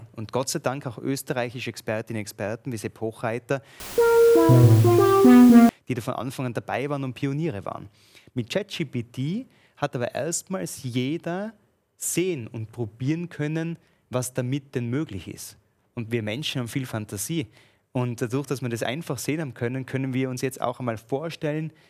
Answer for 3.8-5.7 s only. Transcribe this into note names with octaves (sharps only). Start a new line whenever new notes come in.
A#4
E4
B2
A2
F4
G4
B3
A#3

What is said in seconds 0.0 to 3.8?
Ja. Und Gott sei Dank auch österreichische Expertinnen und Experten wie Sepp Hochreiter,